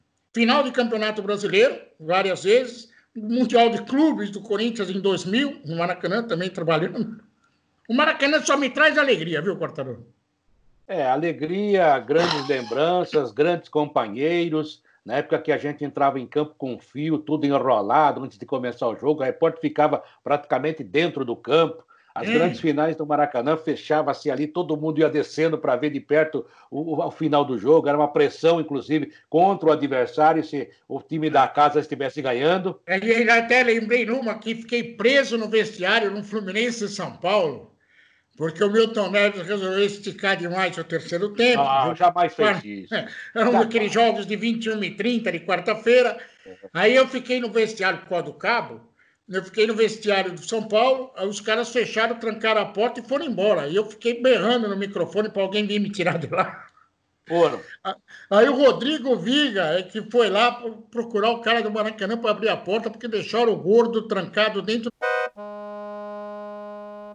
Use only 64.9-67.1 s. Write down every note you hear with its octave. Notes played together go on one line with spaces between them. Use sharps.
B4 C5 D#5 F#5
G#3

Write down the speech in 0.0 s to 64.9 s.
final de Campeonato Brasileiro, várias vezes, Mundial de Clubes do Corinthians em 2000, no Maracanã também trabalhando. O Maracanã só me traz alegria, viu, Quartarolo? É, alegria, grandes lembranças, grandes companheiros. Na época que a gente entrava em campo com fio, tudo enrolado antes de começar o jogo, a repórter ficava praticamente dentro do campo. As hum. grandes finais do Maracanã fechava-se ali, todo mundo ia descendo para ver de perto o, o, o, final do jogo. Era uma pressão, inclusive, contra o adversário se o time da casa estivesse ganhando. É, e até lembrei numa que fiquei preso no vestiário no Fluminense São Paulo, porque o Milton Neves resolveu esticar demais o terceiro tempo. Ah, jamais fez isso. Eram aqueles jogos de 21 e 30 de quarta-feira. Aí eu fiquei no vestiário por causa do cabo eu fiquei no vestiário do São Paulo, os caras fecharam, trancaram a porta e foram embora. E eu fiquei berrando no microfone para alguém vir me tirar de lá. Foram. Aí o Rodrigo Viga é que foi lá procurar o cara do Maracanã para abrir a porta, porque deixaram o gordo trancado dentro